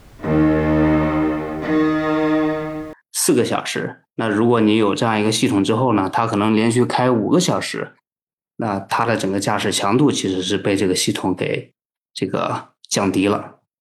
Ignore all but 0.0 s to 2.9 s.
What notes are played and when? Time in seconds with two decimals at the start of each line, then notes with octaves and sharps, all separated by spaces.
0.23 D#2
1.64 D#3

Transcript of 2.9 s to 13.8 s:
四个小时，那如果你有这样一个系统之后呢，他可能连续开五个小时。那它的整个驾驶强度其实是被这个系统给这个降低了。